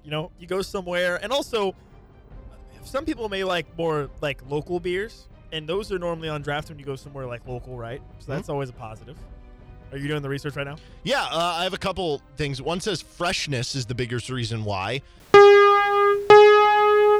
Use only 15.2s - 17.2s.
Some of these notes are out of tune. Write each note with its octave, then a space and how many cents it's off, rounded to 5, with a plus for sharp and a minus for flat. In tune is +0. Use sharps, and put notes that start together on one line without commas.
G#4 -45
G#4 +10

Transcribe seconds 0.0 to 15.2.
You know, you go somewhere, and also, some people may like more like local beers, and those are normally on draft when you go somewhere like local, right? So that's always a positive. Are you doing the research right now? Yeah, uh, I have a couple things. One says freshness is the biggest reason why.